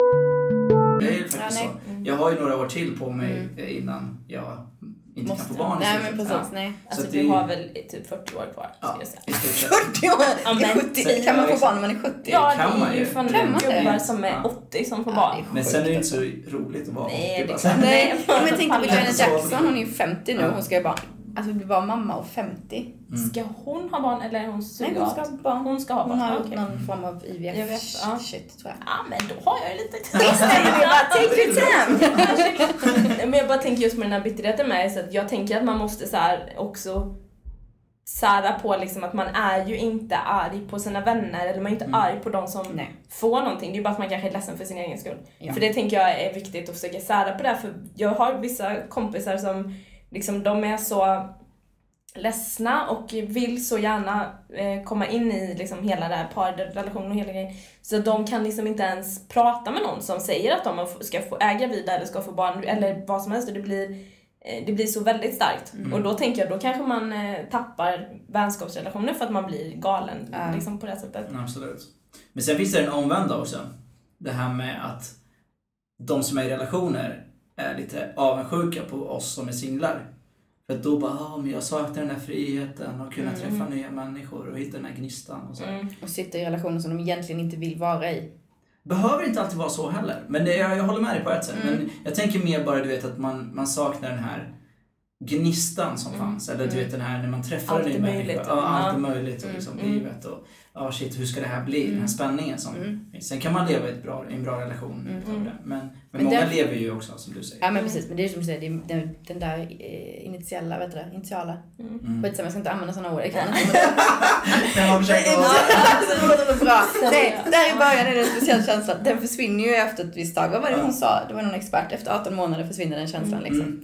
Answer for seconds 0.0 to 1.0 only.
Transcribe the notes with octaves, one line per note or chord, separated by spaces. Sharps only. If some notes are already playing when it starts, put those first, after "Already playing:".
Already playing: B4
D3
D3
A3
C#3 A4